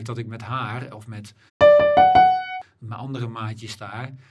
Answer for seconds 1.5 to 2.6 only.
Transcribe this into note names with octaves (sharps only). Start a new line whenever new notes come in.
D5
D5
F#5
F#5